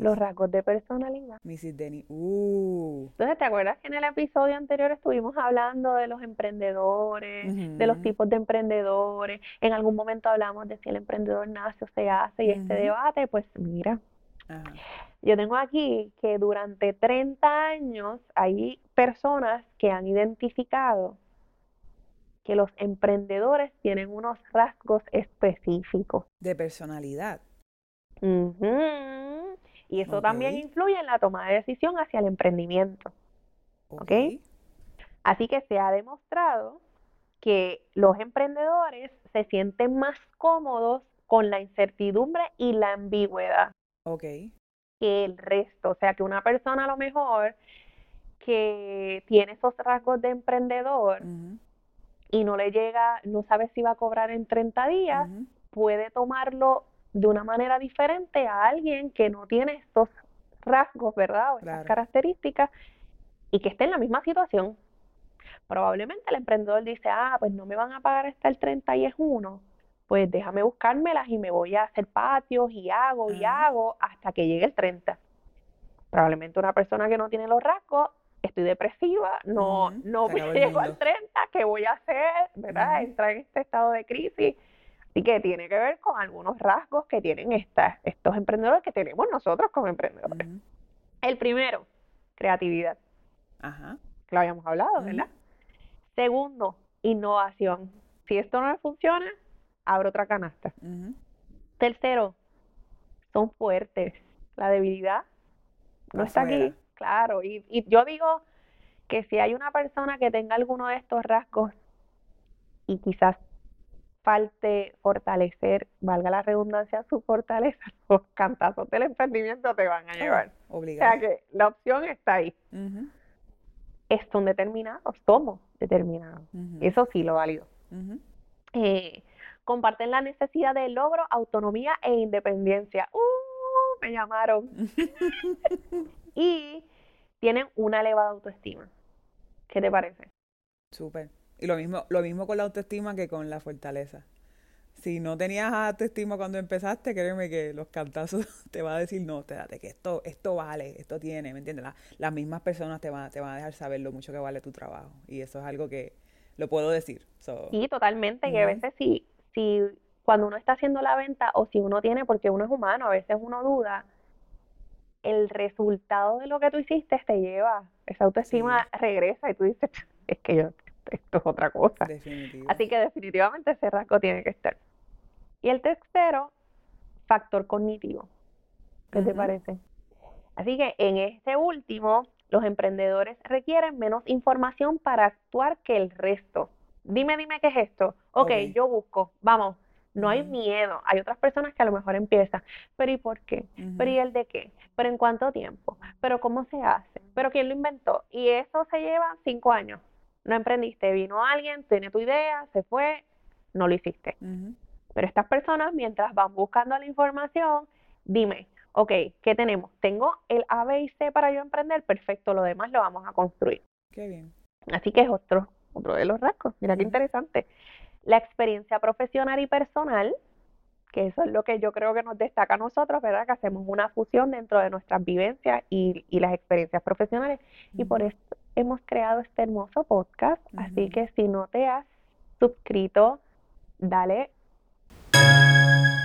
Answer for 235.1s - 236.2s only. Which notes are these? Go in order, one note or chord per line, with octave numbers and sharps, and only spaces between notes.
C#3 C#5 G#6